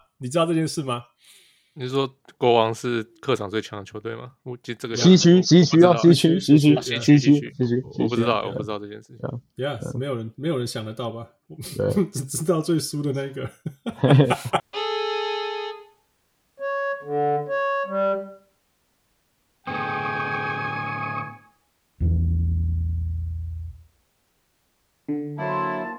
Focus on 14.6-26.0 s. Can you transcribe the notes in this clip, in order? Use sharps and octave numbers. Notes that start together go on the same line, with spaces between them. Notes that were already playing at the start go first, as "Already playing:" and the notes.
G#4 A4
C#5
D3
C#5
G3
A2 D3 B3 G#4 G5 G#5 C#6 D#6
A#1 E2 E3
D3
F#3 A#3 E4 C5 A5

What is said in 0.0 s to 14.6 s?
你知道这件事吗？你说国王是客场最强的球队吗？我记这个西区西区啊，西区西区西区西区，我不知道，我不知道这件事情。Yes，没有人没有人想得到吧？只知道最输的那个。